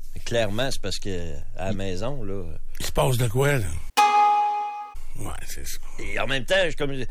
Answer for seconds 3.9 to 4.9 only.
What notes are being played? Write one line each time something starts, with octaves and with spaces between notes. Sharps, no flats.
G#4 G#5 D6 D#6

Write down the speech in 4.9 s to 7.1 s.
Ouais, c'est ça. Et en même temps, comme